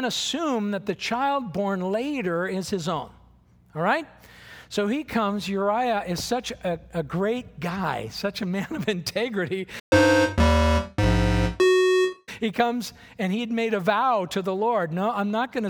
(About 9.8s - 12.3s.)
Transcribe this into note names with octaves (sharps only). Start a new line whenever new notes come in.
G2 D#4 C5
D#2 G3
A#1 G#2
F#4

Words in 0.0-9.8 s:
assume that the child born later is his own. All right? So he comes. Uriah is such a, a, great guy, such a man of integrity.